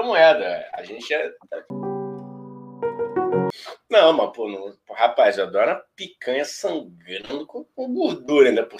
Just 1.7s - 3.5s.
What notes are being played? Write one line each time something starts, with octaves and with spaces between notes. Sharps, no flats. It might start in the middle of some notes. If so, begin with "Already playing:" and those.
Already playing: C#3 G3 B3
G4
A#4
A#4
F#4
C#3 F#3 A#4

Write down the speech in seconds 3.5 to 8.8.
Não, mas, pô, não, rapaz, eu adoro a picanha sangrando com, com, gordura ainda por